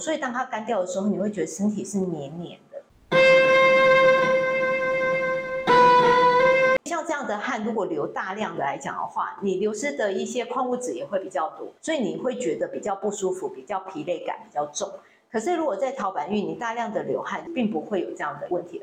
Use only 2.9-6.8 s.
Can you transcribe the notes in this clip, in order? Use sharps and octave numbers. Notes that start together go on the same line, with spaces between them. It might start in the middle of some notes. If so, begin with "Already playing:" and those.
C5
C5
C5
B4
B4
C5